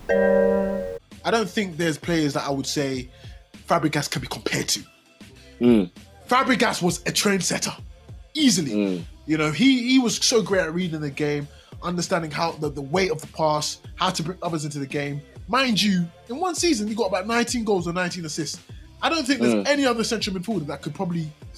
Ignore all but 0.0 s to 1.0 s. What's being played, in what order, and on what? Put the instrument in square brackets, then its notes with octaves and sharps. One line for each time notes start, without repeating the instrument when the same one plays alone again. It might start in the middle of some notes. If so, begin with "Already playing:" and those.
[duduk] G3 [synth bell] A#4 C#5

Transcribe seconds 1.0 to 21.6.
I don't think there's players that I would say Fabregas can be compared to. Mm. Fabregas was a trendsetter, easily. You know, he he was so great at reading the game, understanding how the, the weight of the pass, how to bring others into the game. Mind you, in one season he got about 19 goals or 19 assists. I don't think there's Mm. any other central midfielder that could probably